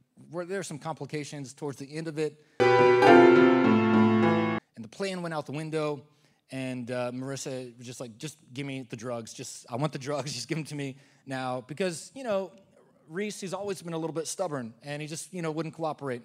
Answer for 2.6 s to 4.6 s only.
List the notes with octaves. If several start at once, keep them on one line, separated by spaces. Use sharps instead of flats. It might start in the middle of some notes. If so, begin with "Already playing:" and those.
Already playing: B2 G4 B4
B2
G4
C3 F4 A4
C3
A2
A2
E3